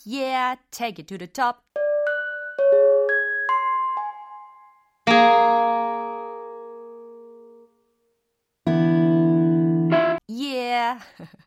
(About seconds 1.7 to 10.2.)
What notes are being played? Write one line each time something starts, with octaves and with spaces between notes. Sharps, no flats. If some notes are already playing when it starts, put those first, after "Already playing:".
D5
F#6
C#5
G#4
G#6
C6
G#5
A#3 G#4
D3 E3 B3 E4
F4 E5